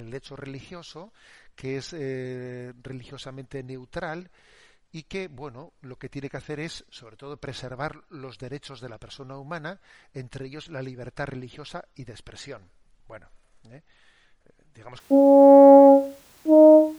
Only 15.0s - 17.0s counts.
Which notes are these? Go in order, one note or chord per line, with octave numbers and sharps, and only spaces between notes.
C#4
D#4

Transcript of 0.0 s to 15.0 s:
el hecho religioso, que es eh, religiosamente neutral y que, bueno, lo que tiene que hacer es, sobre todo, preservar los derechos de la persona humana, entre ellos la libertad religiosa y de expresión. Bueno, digamos